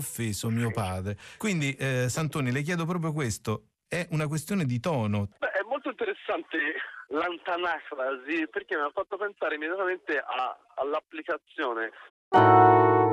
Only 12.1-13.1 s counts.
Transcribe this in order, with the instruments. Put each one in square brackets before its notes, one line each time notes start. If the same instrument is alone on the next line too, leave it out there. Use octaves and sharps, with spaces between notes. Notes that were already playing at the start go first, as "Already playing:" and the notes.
[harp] A2 D#4 F#5 [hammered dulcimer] E4 A4 A#4 [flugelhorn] F#4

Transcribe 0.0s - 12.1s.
offeso mio padre. Quindi, eh, Santoni, le chiedo proprio questo, è una questione di tono. Beh, è molto interessante l'antanaclasi perché mi ha fatto pensare immediatamente a, all'applicazione